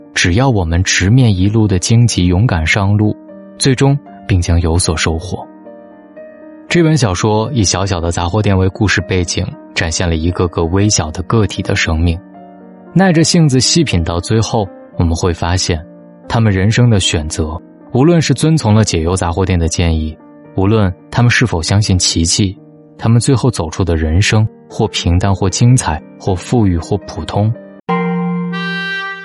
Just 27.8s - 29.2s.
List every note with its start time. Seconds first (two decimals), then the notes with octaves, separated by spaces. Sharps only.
27.89 F3 A#4 G5 C6
28.53 G4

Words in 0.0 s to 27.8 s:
只要我们直面一路的荆棘，勇敢上路，最终并将有所收获。这本小说以小小的杂货店为故事背景，展现了一个个微小的个体的生命。耐着性子细品到最后，我们会发现，他们人生的选择，无论是遵从了解忧杂货店的建议，无论他们是否相信奇迹。他们最后走出的人生，或平淡，或精彩，或富裕，或普通，